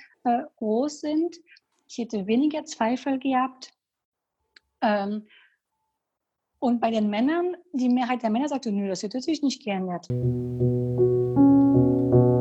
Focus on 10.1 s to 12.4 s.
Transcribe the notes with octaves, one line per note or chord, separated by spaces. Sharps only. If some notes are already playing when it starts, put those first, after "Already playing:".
Already playing: B2
B2
B2
F#4
C#4
B2
B2